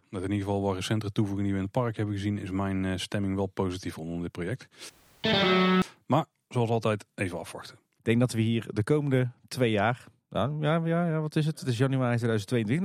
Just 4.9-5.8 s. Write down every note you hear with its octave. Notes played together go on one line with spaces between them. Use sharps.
A3
G3
F#3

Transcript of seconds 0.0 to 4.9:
Met in ieder geval wat recentere toevoegingen die we in het park hebben gezien, is mijn stemming wel positief rondom dit project.